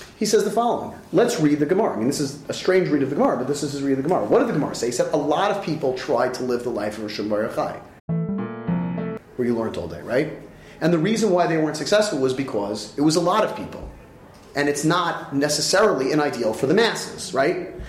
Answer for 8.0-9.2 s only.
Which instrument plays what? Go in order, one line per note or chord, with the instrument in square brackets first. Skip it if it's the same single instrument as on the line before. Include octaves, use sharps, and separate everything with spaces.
[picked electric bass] E3 [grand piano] A3
[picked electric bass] G3
[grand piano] A#2
[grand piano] C2 [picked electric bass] F3
[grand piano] A3